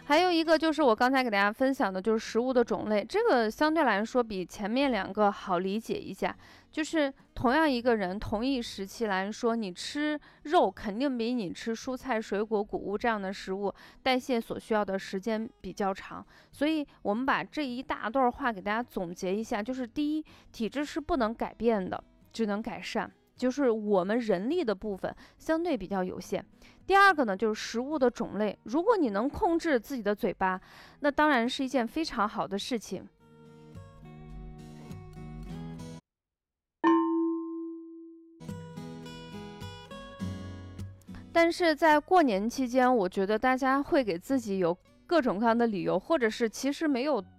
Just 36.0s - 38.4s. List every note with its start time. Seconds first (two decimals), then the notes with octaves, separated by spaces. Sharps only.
36.84 E4 C6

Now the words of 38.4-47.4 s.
但是在过年期间，我觉得大家会给自己有各种各样的理由，或者是其实没有。